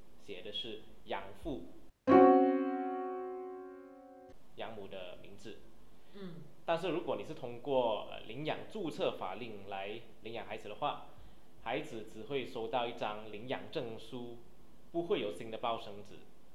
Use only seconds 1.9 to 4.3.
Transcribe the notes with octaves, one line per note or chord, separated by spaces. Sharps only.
C4 C#4 F#4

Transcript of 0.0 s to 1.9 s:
写的是养父、